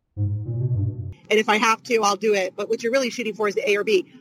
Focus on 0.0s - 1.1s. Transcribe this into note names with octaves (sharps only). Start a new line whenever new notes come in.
G#2
A#2
B2
G2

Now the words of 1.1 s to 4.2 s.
And if I have to, I'll do it. But what you're really shooting for is the A or B.